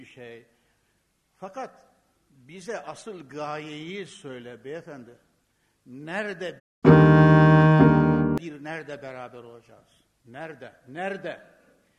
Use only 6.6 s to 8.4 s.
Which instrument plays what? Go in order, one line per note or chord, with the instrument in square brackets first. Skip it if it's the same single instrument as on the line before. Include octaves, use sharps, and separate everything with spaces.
[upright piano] D#2 D3 G3 A#3 [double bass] D#3
[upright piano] D#2 D3 G3 A#3